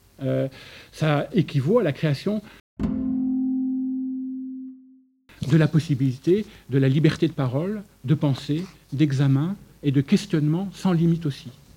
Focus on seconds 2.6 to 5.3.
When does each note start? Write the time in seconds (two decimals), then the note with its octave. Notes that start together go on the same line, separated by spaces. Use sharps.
2.79 A3 C4